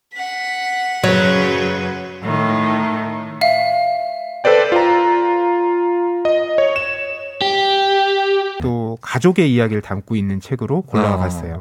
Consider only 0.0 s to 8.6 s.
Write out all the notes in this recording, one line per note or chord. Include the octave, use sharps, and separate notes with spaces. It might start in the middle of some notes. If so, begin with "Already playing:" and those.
F#5 B6
F#2 C#3 F#3 B4
A2 D#3
E5 F5
A4 B4 C5 D5 G5
F4 A#5
D#5
C#5
E7
G4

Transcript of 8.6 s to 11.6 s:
또 가족의 이야기를 담고 있는 책으로 골라봤어요.